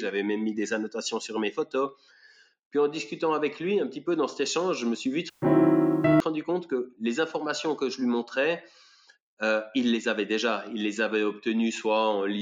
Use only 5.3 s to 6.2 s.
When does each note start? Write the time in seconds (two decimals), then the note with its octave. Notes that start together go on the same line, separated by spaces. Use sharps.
5.42 D#3 F#3 C4 E4
6.04 D#3 E5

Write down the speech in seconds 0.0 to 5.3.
J'avais même mis des annotations sur mes photos. Puis, en discutant avec lui un petit peu dans cet échange, je me suis vite